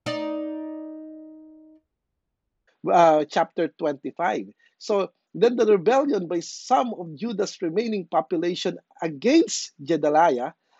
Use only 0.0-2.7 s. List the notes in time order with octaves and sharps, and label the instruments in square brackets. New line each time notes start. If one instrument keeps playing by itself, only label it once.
[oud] D#4 D5 D#5